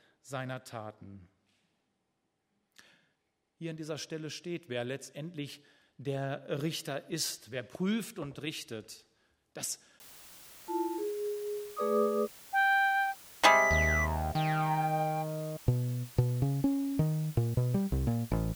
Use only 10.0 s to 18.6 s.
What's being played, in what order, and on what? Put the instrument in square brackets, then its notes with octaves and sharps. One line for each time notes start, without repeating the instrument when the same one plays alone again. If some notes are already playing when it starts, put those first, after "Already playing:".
[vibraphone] E4 F4 A5
G#4
A3 G#4 B4 D5 D6 D#6
[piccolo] G5
[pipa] C3 G3 G#3 [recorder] B6
[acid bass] D#2
[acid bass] D#3 [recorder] G5
[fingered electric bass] B2
B2
C#3
C#4
D#3
A#2
B2
G3
C2
A#2
A1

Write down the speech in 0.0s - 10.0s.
seiner Taten. Hier an dieser Stelle steht, wer letztendlich der Richter ist, wer prüft und richtet. Das